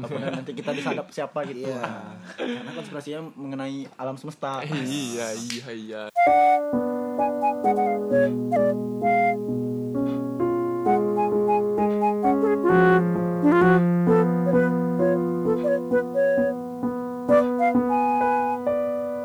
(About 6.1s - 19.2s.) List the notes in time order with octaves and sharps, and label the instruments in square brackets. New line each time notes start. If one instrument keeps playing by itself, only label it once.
[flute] F5
[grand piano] D4 [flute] F#5
[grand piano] B3
[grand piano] D4 [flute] G#5
[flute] G#5
[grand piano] G#3 [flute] F#5
[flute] F#5
F5
[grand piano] B2 [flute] C#5
[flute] F5
[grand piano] G#3 [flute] D5
[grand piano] G#3 [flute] F5
[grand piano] B2
C#4
F4
[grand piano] G#3 [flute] F#5
[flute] G#5
[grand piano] G#3
[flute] G#5
[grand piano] G#3 [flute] G#5
[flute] G#5
[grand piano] C#4 [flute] F#5
[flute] A4
G#4
F4
[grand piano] F3 [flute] F#4
[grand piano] F3
[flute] D4
F4
[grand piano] F3 [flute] F#4
[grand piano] B3 [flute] A4
[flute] C#5
[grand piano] B3 [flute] B4
[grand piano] F4 [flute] C#5
[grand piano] B3 [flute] A4
[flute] D5
C#5
[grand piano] B3 [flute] B4
[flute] C#5
[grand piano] B3
B3
[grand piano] B3 [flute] D5
[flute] F5
[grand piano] B3
[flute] G#5
[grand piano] B4
D5